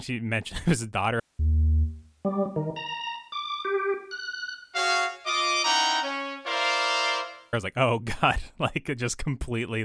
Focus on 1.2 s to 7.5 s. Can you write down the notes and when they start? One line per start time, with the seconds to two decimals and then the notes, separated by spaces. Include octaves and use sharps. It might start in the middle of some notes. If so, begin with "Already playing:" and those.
1.39 D#2
2.25 G3
2.56 D#3
2.76 A#5
3.32 D6
3.65 G4
4.11 F#6
4.75 F#4 G#4 C#5 F5
5.26 F4 D#5 D6
5.64 C#4 D#4 E4 F#5 G5 A#5
6.03 C#4 C#5
6.46 E4 A#4 C5 D5 F5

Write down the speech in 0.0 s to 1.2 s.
she mentioned it was a daughter.